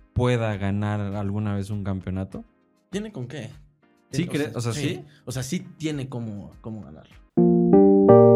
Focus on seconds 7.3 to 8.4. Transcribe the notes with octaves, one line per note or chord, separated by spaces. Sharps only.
F3 A#3 F4
G3 D4 G4
A#2 A#3 G4 A#4 D5